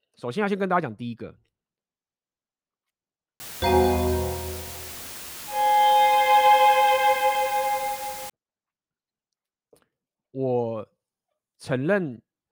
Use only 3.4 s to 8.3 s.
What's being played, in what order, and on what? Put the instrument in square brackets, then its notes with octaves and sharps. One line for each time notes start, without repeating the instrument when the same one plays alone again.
[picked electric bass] E2 G3 [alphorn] B2 [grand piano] F#4 A#5 [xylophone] C5 F5 G#5
[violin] C5 G#5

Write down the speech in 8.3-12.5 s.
我承认